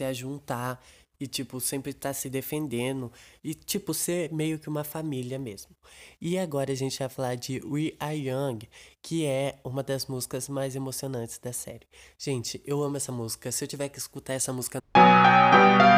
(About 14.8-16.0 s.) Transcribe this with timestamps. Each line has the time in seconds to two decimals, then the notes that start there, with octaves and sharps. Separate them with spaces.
14.95 B2 F#3 B3 G#5
15.24 G5
15.52 B2 G3 B3 G5
15.80 F5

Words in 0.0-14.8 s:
ajuntar e tipo sempre estar se defendendo e tipo ser meio que uma família mesmo. E agora a gente vai falar de We Are Young, que é uma das músicas mais emocionantes da série. Gente, eu amo essa música. Se eu tiver que escutar essa música